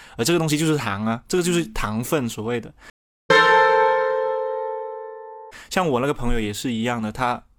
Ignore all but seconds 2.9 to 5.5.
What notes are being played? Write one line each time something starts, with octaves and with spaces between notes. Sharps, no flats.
A4 A#4 C5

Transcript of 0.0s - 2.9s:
而这个东西就是糖啊，这个就是糖分所谓的。